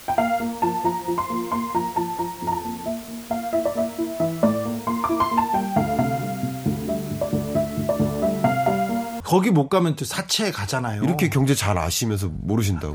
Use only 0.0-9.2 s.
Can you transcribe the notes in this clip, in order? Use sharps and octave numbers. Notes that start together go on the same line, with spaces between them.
G5
A#3 F5
A#3
F3 A5
F3 A#5
F3
C6
A#3
A#3 C6
F3 A#5
F3 A5
F3 A#5
F2
A#5
A5
A#3
A#3 E5
A#3
A#3 F5
E4 E5
D5
A#3 E5
E4
E3 E5
A2 D5
A#3
A#3 C6
D6
E4
C6
A#3
A5
G3 G5
D2 F5
C3 F5
G3
C3
D2
G3 E5
D2
D5
D2
D2 E5
D2
D5
D2
G3 E5
C3 F5
G3 F5
A#3